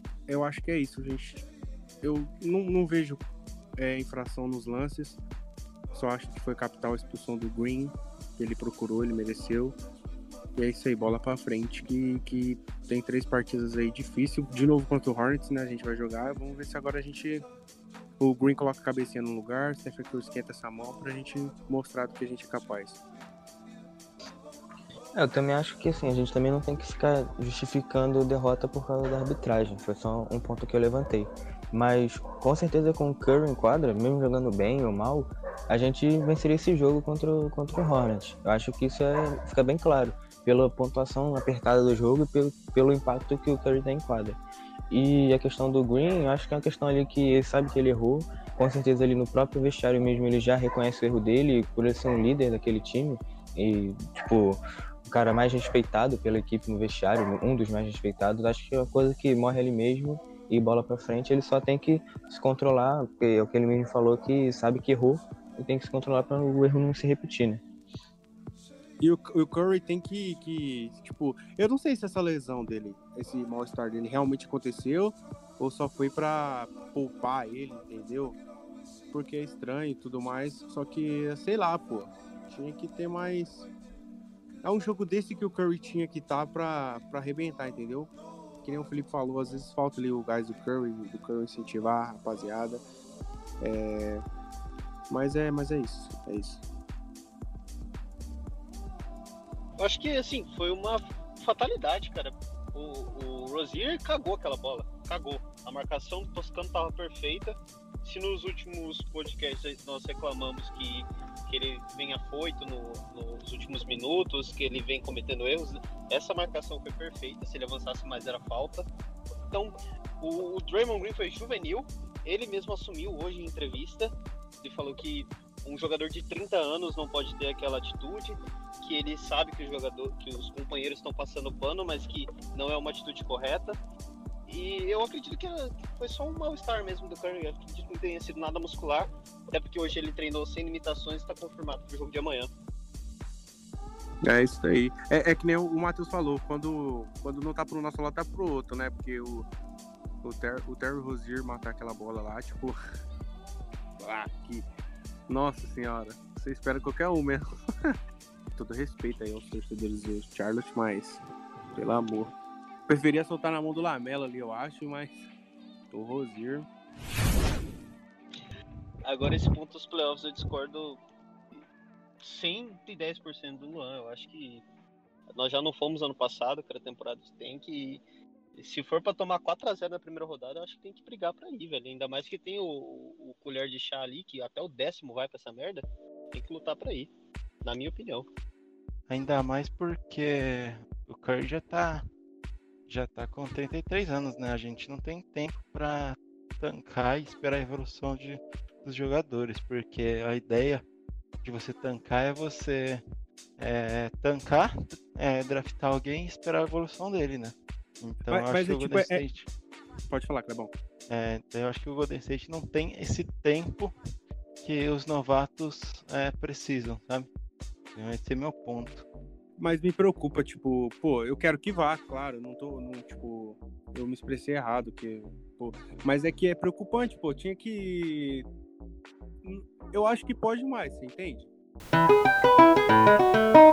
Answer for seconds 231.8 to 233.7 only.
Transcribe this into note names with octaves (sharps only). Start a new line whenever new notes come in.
E3
G#4
G5
B4
E4
G#4
A2
G#3
F#4
A3
D#4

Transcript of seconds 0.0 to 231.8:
eu acho que é isso, gente. Eu não, não vejo é, infração nos lances. Só acho que foi capital a expulsão do Green. Ele procurou, ele mereceu. E é isso aí, bola pra frente. Que, que tem três partidas aí difícil. De novo contra o Hornets, né? A gente vai jogar. Vamos ver se agora a gente. O Green coloca a cabecinha no lugar, Stephen Curry esquenta essa mão pra gente mostrar do que a gente é capaz. É, eu também acho que assim, a gente também não tem que ficar justificando derrota por causa da arbitragem. Foi só um ponto que eu levantei. Mas com certeza com o Curry em quadra, mesmo jogando bem ou mal, a gente venceria esse jogo contra, o, contra o Hornets. Eu acho que isso é, fica bem claro. Pela pontuação apertada do jogo e pelo, pelo impacto que o Curry tem em quadra. E a questão do Green, acho que é uma questão ali que ele sabe que ele errou. Com certeza ali no próprio vestiário mesmo ele já reconhece o erro dele, por ele ser um líder daquele time. E, tipo, cara mais respeitado pela equipe no vestiário, um dos mais respeitados. Acho que é uma coisa que morre ali mesmo e bola para frente, ele só tem que se controlar, porque é o que ele mesmo falou que sabe que errou e tem que se controlar para o erro não se repetir, né? E o, o Curry tem que, que, tipo, eu não sei se essa lesão dele, esse mal-estar dele realmente aconteceu ou só foi para poupar ele, entendeu? Porque é estranho e tudo mais, só que, sei lá, pô, tinha que ter mais. É um jogo desse que o Curry tinha que estar tá pra, pra arrebentar, entendeu? Que nem o Felipe falou, às vezes falta ali o gás do Curry, do Curry incentivar a rapaziada. É... Mas é, mas é isso, é isso. Eu acho que assim, foi uma fatalidade, cara. O, o Rozier cagou aquela bola. Cagou. A marcação do Toscano tava perfeita. Se nos últimos podcasts nós reclamamos que, que ele vem afoito no, nos últimos minutos, que ele vem cometendo erros, essa marcação foi perfeita. Se ele avançasse mais era falta. Então, o, o Draymond Green foi juvenil. Ele mesmo assumiu hoje em entrevista. Ele falou que um jogador de 30 anos não pode ter aquela atitude, que ele sabe que o jogador, que os companheiros estão passando pano, mas que não é uma atitude correta. E eu acredito que foi só um mal-estar mesmo do Curry. Eu acredito que não tenha sido nada muscular, até porque hoje ele treinou sem limitações e está confirmado para o jogo de amanhã. É isso aí. É, é que nem o Matheus falou, quando, quando não tá pro nosso lado, tá pro outro, né? Porque o, o, Ter, o Terry Rozier matar aquela bola lá, tipo. ah, que nossa senhora, você espera qualquer um mesmo. Todo respeito aí aos torcedores do Charlotte, mas, pelo amor. Preferia soltar na mão do Lamela ali, eu acho, mas. O Rosier. Agora, esse ponto dos playoffs eu discordo 110% do Luan. Eu acho que nós já não fomos ano passado, que era temporada tem que se for para tomar 4 a 0 na primeira rodada, eu acho que tem que brigar para ir, velho. Ainda mais que tem o, o, colher de chá ali, que até o décimo vai para essa merda. Tem que lutar para ir, na minha opinião. Ainda mais porque o Curry já tá já tá com 33 anos, né? A gente não tem tempo para tancar e esperar a evolução de, dos jogadores, porque a ideia de você tancar é você é, tancar, é, draftar alguém e esperar a evolução dele, né? Então mas, eu acho que o tipo, Golden é... State. Pode falar, Clebão. É, então eu acho que o Golden State não tem esse tempo que os novatos é, precisam, sabe? Esse é meu ponto. Mas me preocupa, tipo, pô, eu quero que vá, claro, não tô, não, tipo, eu me expressei errado, que, pô, mas é que é preocupante, pô, tinha que, eu acho que pode mais, você entende?